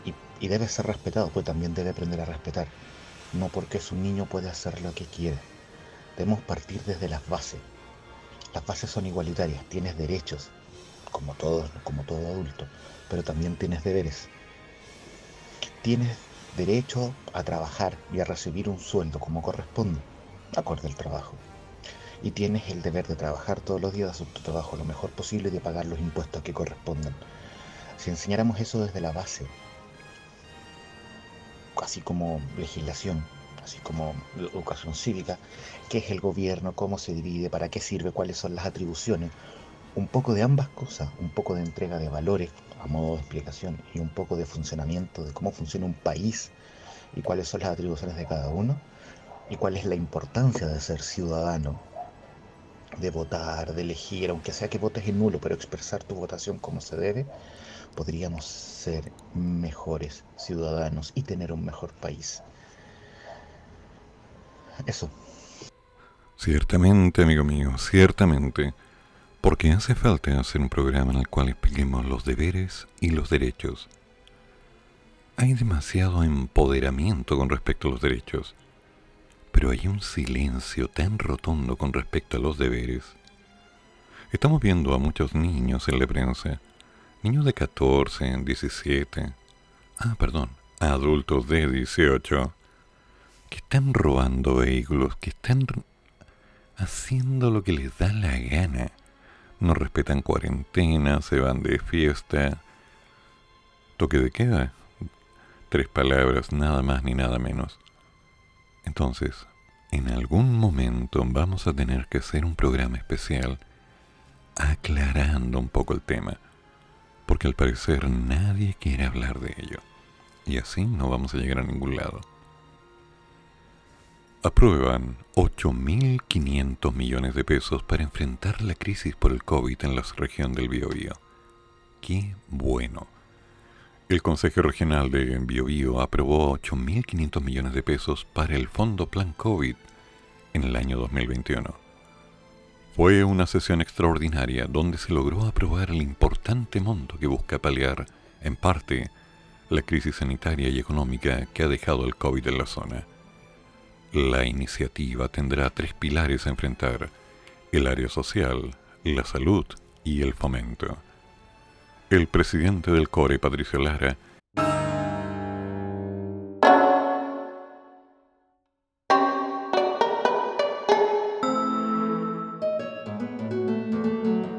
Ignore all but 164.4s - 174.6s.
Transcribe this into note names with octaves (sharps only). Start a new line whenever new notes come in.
D2 G2 D#4 E6
C#4 D4 F#4
C4 C#4 G4
F#4 D5
A#4
B4
D5
G#4 A4
E3 A3 C4 E6
D#5
C#5
G#2
B3
A2
F#4
A3
E2
A3
F#3
E2